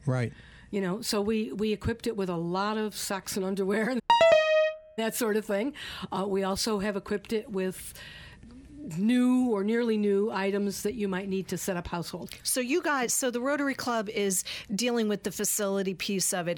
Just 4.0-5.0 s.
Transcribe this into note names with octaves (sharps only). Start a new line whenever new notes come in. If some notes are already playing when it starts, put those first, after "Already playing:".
A#5
E5
D#5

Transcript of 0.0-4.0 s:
Right. You know, so we, we equipped it with a lot of socks and underwear and